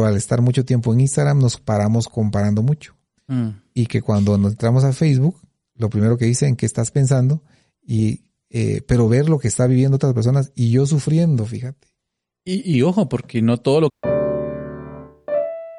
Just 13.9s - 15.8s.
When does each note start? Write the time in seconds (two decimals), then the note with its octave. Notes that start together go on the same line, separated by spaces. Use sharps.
14.03 D2 C3 F#3 D5
15.28 D5
15.34 E5